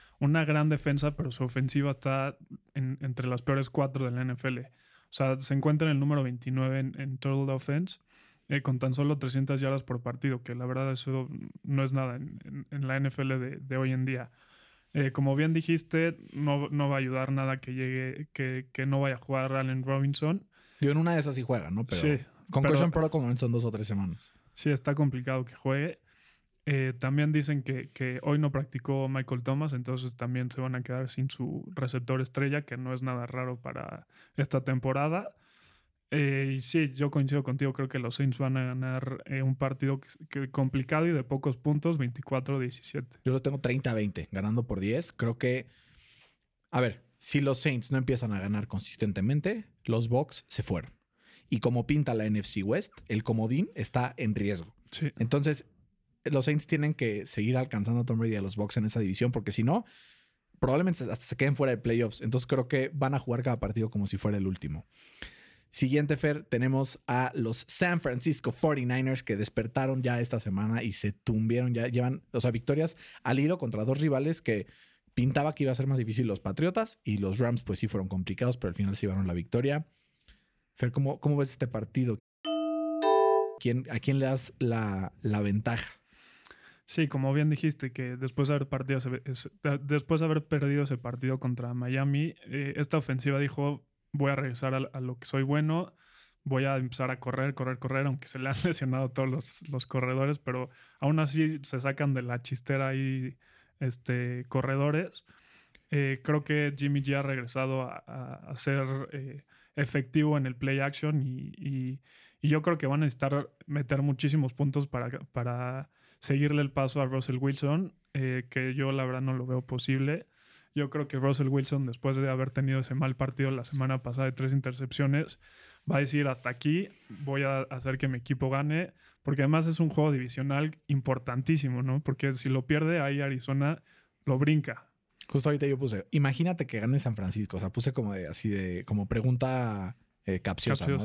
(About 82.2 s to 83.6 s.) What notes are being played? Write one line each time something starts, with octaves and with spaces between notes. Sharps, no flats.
D#4 E5
G4 A4 E5 G5 B5